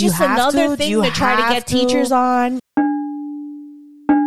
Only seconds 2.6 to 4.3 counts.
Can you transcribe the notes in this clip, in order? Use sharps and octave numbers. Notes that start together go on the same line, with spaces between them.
D4
D4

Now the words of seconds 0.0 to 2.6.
It's just another to? Thing you to try to get teachers on.